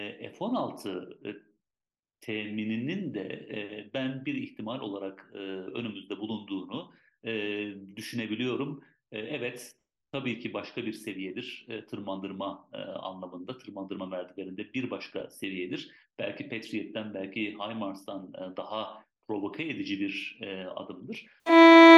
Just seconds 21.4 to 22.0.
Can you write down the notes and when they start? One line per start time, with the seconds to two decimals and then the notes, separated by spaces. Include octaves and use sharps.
21.50 E4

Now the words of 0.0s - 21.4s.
F-16 e, temininin de e, ben bir ihtimal olarak e, önümüzde bulunduğunu e, düşünebiliyorum. E, evet tabii ki başka bir seviyedir e, tırmandırma e, anlamında, tırmandırma merdiveninde bir başka seviyedir. Belki Patriot'ten, belki HIMARS'tan e, daha provoke edici bir e, adımdır.